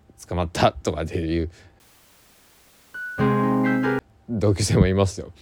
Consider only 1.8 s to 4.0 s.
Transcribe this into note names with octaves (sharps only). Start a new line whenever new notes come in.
F#6
C3 G#3 C4 G#4
D#4
E6 G6 B6 C7
G4 G#4 A#4 B4 G#5 F6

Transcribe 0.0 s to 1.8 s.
捕まったとかっていう